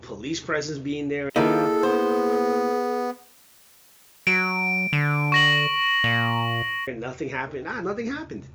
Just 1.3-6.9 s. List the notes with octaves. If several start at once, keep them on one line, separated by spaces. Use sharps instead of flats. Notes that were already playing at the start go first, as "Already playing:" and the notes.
D#3 F3 A#3 E4 G#4 A4 D#5
B3 C5
F#3 D7
D3
C#6 A#6 F#7
A#2